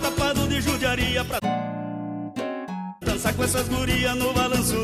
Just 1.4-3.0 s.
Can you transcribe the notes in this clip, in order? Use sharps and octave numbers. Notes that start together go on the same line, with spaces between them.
A#2 F3 G#3 D4 D5 F#5
C4 C#4 E4 F#4 C#5 D#5
F#3 G#5